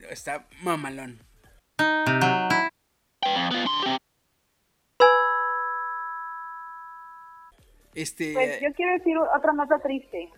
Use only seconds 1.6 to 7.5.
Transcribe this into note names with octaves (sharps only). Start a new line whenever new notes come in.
D#4
C3
F#3
E4
B4 G5
F2
B3 F4
D4 C6
C4 G4
B4 G#5 B5 E6 G#6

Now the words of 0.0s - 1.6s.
Está mamalón.